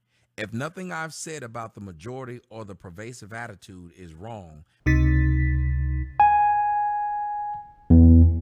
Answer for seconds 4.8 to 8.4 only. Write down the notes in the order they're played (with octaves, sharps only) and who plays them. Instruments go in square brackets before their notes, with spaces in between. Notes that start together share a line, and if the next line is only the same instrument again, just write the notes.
[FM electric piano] C#2 C3 D#4 A6 B6
[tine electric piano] G#5
E2